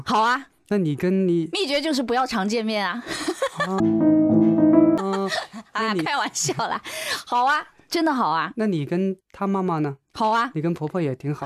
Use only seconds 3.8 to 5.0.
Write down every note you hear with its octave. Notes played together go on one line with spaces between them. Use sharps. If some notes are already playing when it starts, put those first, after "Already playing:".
Already playing: A2 E3
D#4
A2 E3
D#4
E4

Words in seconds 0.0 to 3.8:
好啊，那你跟你秘诀就是不要常见面啊。